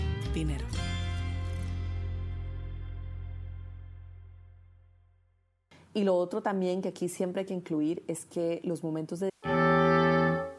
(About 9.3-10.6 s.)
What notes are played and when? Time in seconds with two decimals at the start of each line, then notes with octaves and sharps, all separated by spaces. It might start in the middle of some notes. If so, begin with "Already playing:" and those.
9.45 E2 C#4 G4 A4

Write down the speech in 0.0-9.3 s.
dinero. Y lo otro también que aquí siempre hay que incluir es que los momentos de